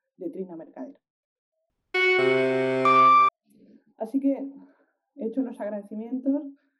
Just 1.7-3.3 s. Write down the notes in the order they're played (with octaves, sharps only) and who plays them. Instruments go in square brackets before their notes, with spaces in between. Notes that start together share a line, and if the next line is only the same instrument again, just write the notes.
[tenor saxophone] F#4
C3
[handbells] D6